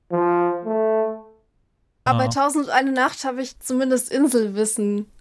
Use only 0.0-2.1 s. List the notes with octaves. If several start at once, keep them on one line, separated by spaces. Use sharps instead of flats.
F3
A3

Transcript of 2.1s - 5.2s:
Aber bei 1001 Nacht habe ich zumindest Inselwissen.